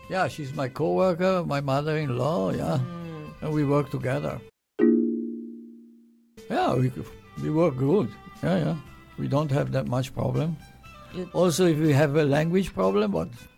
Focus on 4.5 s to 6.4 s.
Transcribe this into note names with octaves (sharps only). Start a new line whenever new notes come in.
A#3 D4 E4 F4 G#4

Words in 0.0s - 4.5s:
Yeah, she's my coworker, my mother-in-law. Yeah, and we work together.